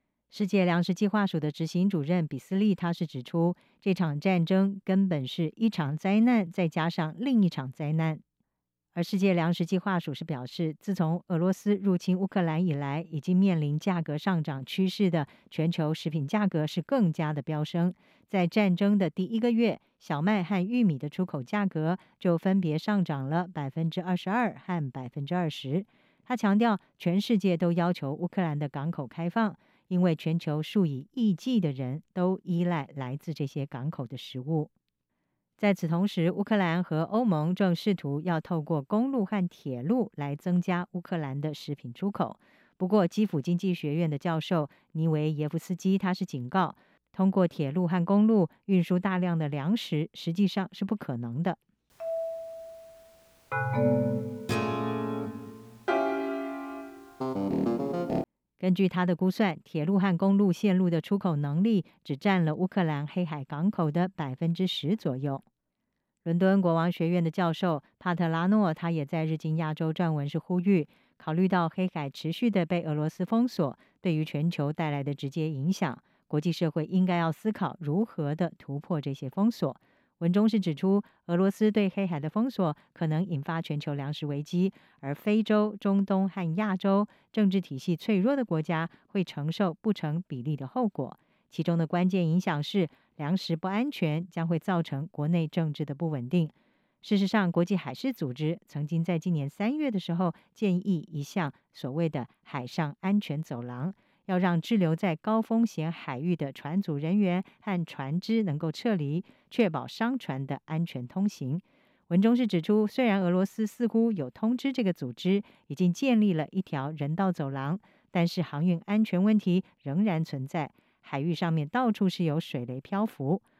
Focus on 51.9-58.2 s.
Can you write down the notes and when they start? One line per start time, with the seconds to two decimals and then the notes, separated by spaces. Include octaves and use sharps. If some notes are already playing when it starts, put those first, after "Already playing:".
52.00 E5
53.52 A2 C3 G#5 B5 F#6
53.73 G#3 A#3 B3 A4 D5
54.49 A#2 G#3 A3 C#4
55.88 C#4 E4 F4 G4
57.20 C3
57.35 G2
57.49 D#1
57.65 A#2
57.79 C#3
57.93 F3
58.09 D1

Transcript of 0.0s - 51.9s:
世界粮食计划署的执行主任比斯利，他是指出，这场战争根本是一场灾难，再加上另一场灾难。而世界粮食计划署是表示，自从俄罗斯入侵乌克兰以来，已经面临价格上涨趋势的全球食品价格是更加的飙升。在战争的第一个月，小麦和玉米的出口价格就分别上涨了百分之二十二和百分之二十。他强调，全世界都要求乌克兰的港口开放。因为全球数以亿计的人都依赖来自这些港口的食物。在此同时，乌克兰和欧盟正试图要透过公路和铁路来增加乌克兰的食品出口。不过，基辅经济学院的教授尼维耶夫斯基他是警告，通过铁路和公路运输大量的粮食实际上是不可能的。